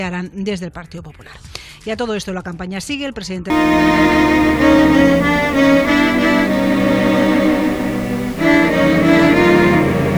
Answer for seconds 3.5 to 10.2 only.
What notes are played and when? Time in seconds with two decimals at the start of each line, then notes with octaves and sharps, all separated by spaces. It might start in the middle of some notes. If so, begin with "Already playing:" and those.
Already playing: D2 C3 F3 A#3 D#4 F4
4.59 C#4 D#4
4.91 C#4
5.22 D4
5.54 C#4 D#4
5.86 B2 G3 B3 D4 E4
6.18 D4 E4
6.50 C#4 D#4
8.40 F2 C#3 E3 G3 A#3 D4 E4
8.72 C#4 D#4
9.04 D4 E4
9.36 D#4 F4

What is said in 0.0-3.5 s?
harán desde el Partido Popular. Y a todo esto la campaña sigue. El presidente